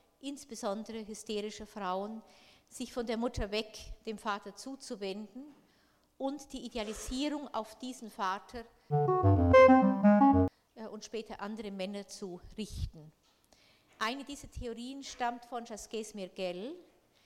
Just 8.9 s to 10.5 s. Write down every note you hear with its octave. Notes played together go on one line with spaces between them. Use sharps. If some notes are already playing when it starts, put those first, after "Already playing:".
D3
F#4
G2
F2
C5
C4
G3
G#3
C#4
F#2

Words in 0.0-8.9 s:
insbesondere hysterischer Frauen, sich von der Mutter weg dem Vater zuzuwenden und die Idealisierung auf diesen Vater